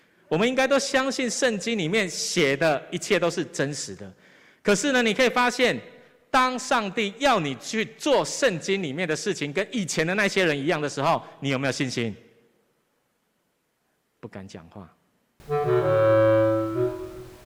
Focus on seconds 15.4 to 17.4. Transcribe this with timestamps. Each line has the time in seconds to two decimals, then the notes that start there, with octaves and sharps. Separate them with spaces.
15.49 D3
15.65 B2
15.81 A2
16.75 B2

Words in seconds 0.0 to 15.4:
我们应该都相信圣经里面写的一切都是真实的。可是呢，你可以发现，当上帝要你去做圣经里面的事情，跟以前的那些人一样的时候，你有没有信心？不敢讲话。